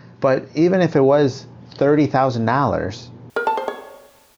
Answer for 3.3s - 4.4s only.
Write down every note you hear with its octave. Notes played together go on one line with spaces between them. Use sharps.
A#4
A5
C5
C#5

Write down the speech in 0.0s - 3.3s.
But even if it was $30,000,